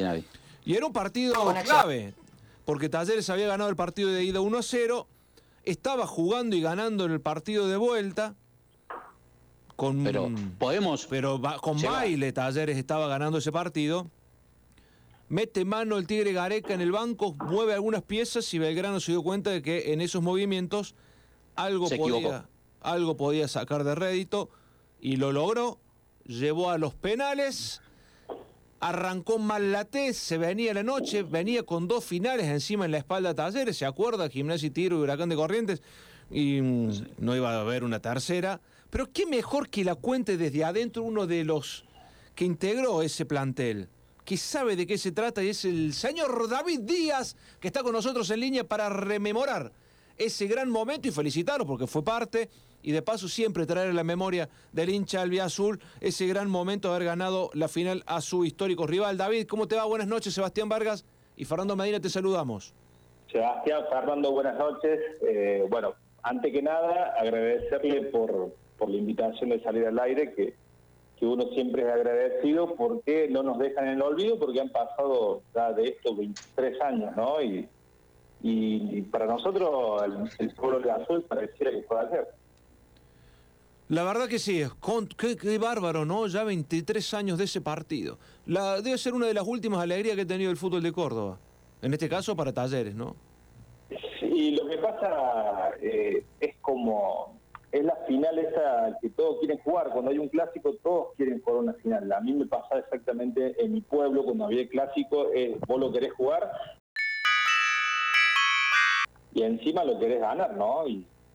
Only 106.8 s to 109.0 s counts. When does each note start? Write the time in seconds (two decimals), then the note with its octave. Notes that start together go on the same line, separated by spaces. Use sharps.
106.96 A6 C#7
107.25 D#6 F#6 G#6 B6 D7 F#7
107.45 D#6 E6 A#6 E7 F#7
108.14 E6 G#6 B6 C#7 D7 F#7
108.36 C#6 E6 G#6 D#7 F#7 G7
108.72 D6 F#6 G6 A#6 C7